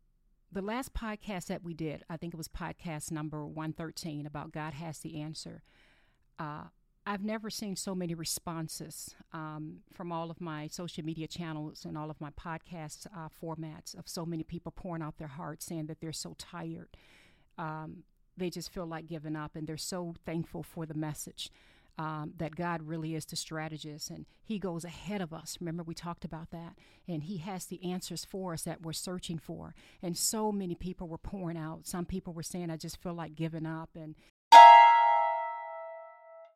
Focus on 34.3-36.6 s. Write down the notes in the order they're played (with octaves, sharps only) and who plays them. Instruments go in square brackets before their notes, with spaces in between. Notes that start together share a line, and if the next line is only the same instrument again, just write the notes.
[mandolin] E5 F5 G#5 A#5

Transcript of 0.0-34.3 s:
the last podcast that we did, I think it was podcast number 113 about God Has the Answer. Uh, I've never seen so many responses um, from all of my social media channels and all of my podcast uh, formats of so many people pouring out their hearts saying that they're so tired. Um, they just feel like giving up and they're so thankful for the message um, that God really is the strategist and He goes ahead of us. Remember, we talked about that. And He has the answers for us that we're searching for. And so many people were pouring out. Some people were saying, I just feel like giving up, and